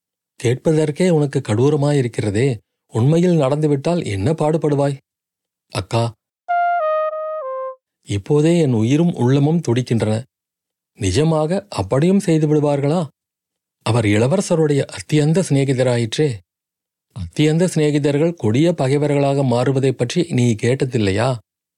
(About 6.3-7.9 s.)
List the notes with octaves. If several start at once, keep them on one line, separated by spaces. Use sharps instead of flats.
F5
D#5
D#5
C5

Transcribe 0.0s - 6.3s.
கேட்பதற்கே உனக்கு கடூரமாயிருக்கிறதே. உண்மையில் நடந்துவிட்டால் என்ன பாடுபடுவாய்? அக்கா